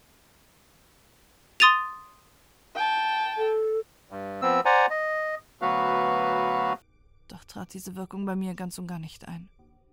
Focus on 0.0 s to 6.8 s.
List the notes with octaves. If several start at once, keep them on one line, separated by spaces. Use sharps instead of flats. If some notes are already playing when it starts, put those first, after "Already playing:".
C6 D#6 A6 D#7 F7
G5 A5
A4
G2
F3 B3 C4 E6
C5 D5 F#5 G#5 A#5
D#5
D2 F#3 B3 F#4 B4 F5